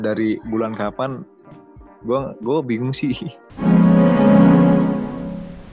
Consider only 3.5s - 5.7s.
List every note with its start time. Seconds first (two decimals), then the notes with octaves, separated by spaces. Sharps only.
3.61 D3 F3 G#3 A#3 B3 C#4